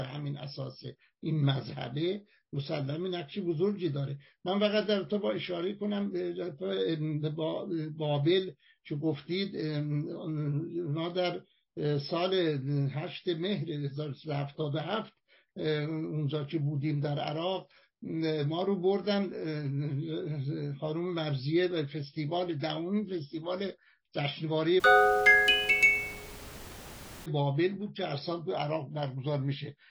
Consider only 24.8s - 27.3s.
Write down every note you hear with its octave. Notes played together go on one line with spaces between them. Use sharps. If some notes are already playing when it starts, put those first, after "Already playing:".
G#4 C5 F#5 D#6 F#6
G#6 C7
D#7 F#7
C#7 E7
C#7 E7